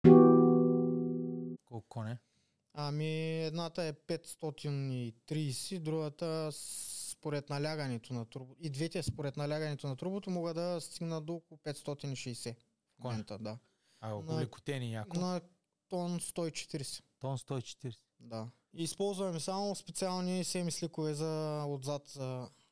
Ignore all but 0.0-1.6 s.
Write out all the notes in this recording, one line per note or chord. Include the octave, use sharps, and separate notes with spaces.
E3 B3 F#4 G4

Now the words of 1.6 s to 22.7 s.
Колко коне? Ами едната е 530, другата според налягането на турбо. И двете според налягането на турбото могат да стигнат до около 560. В момента, да. А, На- олекотени яко. На тон 140. Тон 140. Да. И използваме само специални семисликове за отзад за